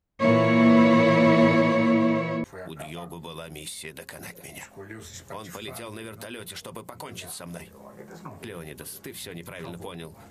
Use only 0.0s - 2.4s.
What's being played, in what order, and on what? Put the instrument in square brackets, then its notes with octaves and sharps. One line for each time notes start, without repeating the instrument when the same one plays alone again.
[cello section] A#2 E3 A#3 E4 C#5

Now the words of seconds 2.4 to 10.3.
У Дьогу была миссия доконать меня. Он полетел на вертолете, чтобы покончить со мной. Леонидас, ты все неправильно понял.